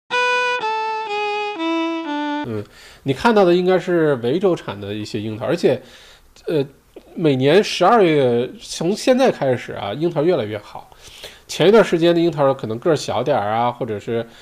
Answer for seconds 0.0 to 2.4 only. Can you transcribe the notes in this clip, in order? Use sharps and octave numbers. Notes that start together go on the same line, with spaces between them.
B4
A4
G#4
E4
D4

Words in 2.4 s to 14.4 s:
嗯，你看到的应该是维州产的一些樱桃，而且，呃，每年十二月从现在开始啊，樱桃越来越好。前一段时间的樱桃可能个儿小点儿啊，或者是，